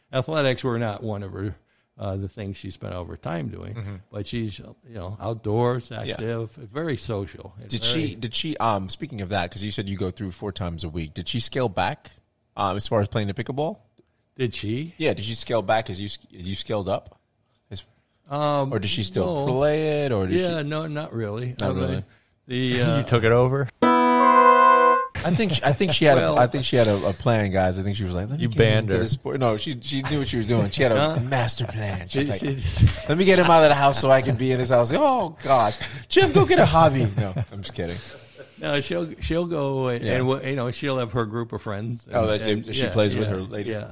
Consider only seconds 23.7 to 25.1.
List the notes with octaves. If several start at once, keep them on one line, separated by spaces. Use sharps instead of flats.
B3 E4
B4 C5 C6